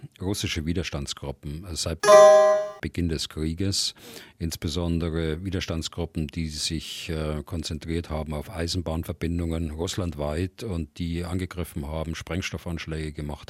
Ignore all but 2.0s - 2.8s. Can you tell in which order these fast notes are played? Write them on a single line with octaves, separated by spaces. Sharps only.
G#4 G#3 G4